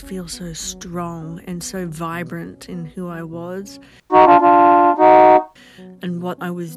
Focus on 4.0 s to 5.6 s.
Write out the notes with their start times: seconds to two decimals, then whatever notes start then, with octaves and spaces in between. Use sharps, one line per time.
4.12 D#4 F#4
4.26 D4 F4
4.41 D4 F4
4.98 D#4 F#4